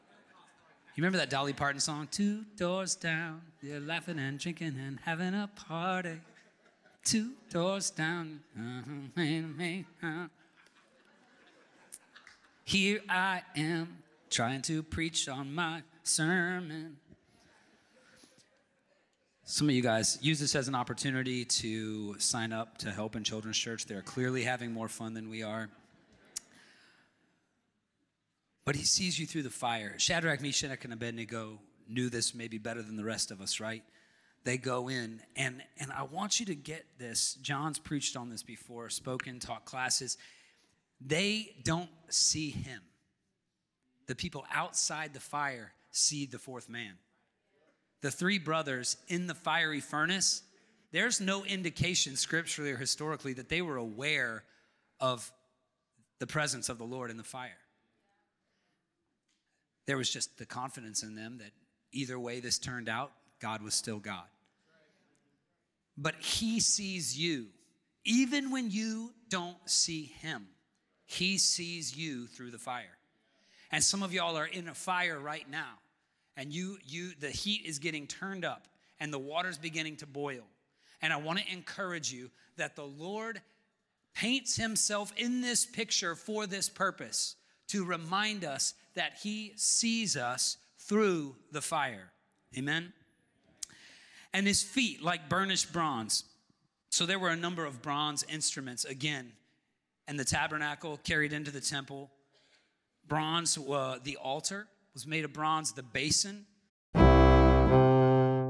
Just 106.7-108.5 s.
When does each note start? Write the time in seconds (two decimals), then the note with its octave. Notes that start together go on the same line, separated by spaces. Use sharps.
106.95 C2 E4
107.69 C3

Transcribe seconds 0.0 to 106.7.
You remember that Dolly Parton song? Two doors down, they're laughing and drinking and having a party. Two doors down. Uh-huh, uh- Here I am trying to preach on my sermon. Some of you guys use this as an opportunity to sign up to help in Children's Church. They're clearly having more fun than we are. But he sees you through the fire. Shadrach, Meshach, and Abednego knew this maybe better than the rest of us, right? they go in and and i want you to get this john's preached on this before spoken taught classes they don't see him the people outside the fire see the fourth man the three brothers in the fiery furnace there's no indication scripturally or historically that they were aware of the presence of the lord in the fire there was just the confidence in them that either way this turned out God was still God. But He sees you. Even when you don't see Him, He sees you through the fire. And some of y'all are in a fire right now, and you, you, the heat is getting turned up, and the water's beginning to boil. And I want to encourage you that the Lord paints Himself in this picture for this purpose to remind us that He sees us through the fire. Amen? And his feet like burnished bronze. So there were a number of bronze instruments again, and the tabernacle carried into the temple. Bronze, uh, the altar was made of bronze, the basin